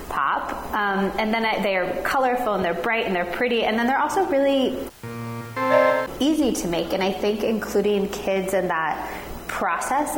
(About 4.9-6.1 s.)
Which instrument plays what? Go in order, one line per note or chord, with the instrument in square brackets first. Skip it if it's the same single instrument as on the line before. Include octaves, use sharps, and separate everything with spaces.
[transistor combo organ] A#2
C4 A4 C5
[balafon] D5 D#5 A#5